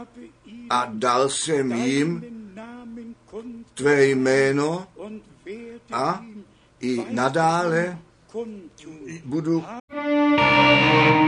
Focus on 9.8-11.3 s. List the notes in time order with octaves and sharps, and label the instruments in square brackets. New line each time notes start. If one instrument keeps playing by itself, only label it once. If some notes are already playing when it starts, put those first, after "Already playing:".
[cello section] D4
[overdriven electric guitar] C2 A#4
[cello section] D#3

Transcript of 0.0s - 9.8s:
A dal jsem jim tvé jméno a i nadále budu